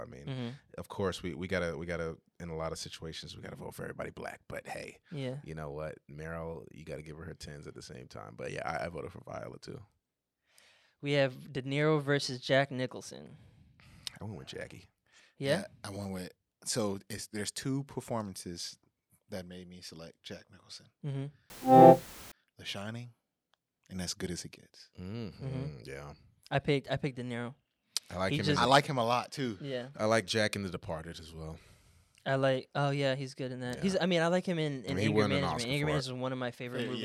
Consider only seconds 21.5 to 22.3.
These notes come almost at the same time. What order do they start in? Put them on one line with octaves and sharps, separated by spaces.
C4 C3 E3 F3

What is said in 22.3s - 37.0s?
The Shining, and As Good as It Gets. Mm-hmm. Yeah, I picked. I picked De Niro. I like He him. just- in I like him a lot too. Yeah. I like Jack in The Departed as well. I like. Oh yeah, he's good in that. He's. I mean, I like him in, I in mean, Anger won an Management. Anger. Management is one of my favorite Yeah, movies.